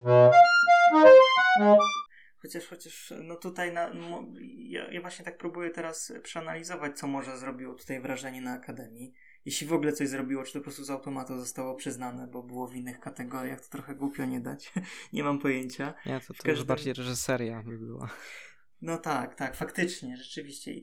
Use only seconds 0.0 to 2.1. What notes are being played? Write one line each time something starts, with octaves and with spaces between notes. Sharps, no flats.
B2
F5
F6
F5
D#4
C5
C6
F#5
G#3
D6